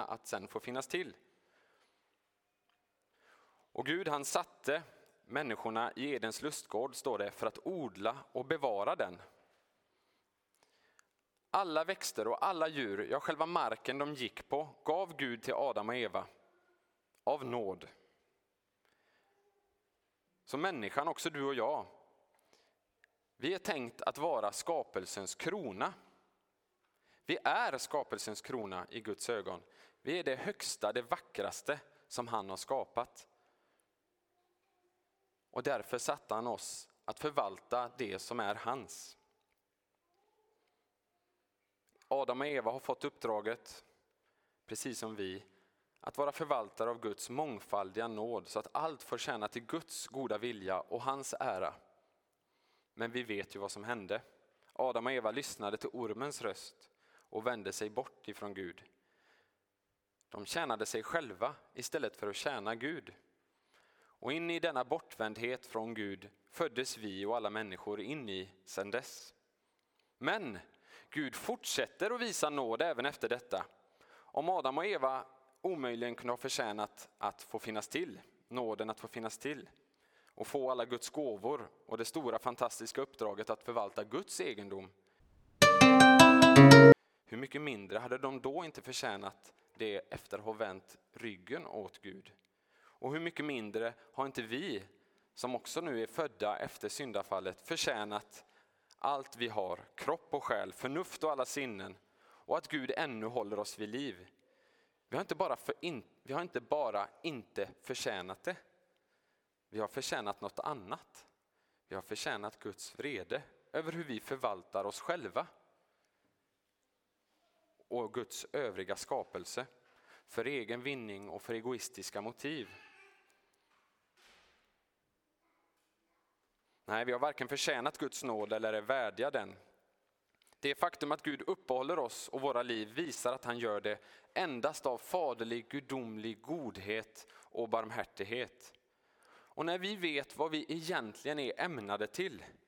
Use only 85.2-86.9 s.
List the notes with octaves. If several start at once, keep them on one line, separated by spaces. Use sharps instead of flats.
D5
C4
G5
E4
E4
C#3
A#4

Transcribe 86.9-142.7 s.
hur mycket mindre hade de då inte förtjänat det efter att ha vänt ryggen åt Gud? Och hur mycket mindre har inte vi, som också nu är födda efter syndafallet, förtjänat allt vi har, kropp och själ, förnuft och alla sinnen, och att Gud ännu håller oss vid liv. Vi har inte bara, för in, vi har inte, bara inte förtjänat det, vi har förtjänat något annat. Vi har förtjänat Guds vrede över hur vi förvaltar oss själva och Guds övriga skapelse för egen vinning och för egoistiska motiv. Nej, vi har varken förtjänat Guds nåd eller är värdiga den. Det faktum att Gud uppehåller oss och våra liv visar att han gör det endast av faderlig, gudomlig godhet och barmhärtighet. Och när vi vet vad vi egentligen är ämnade till,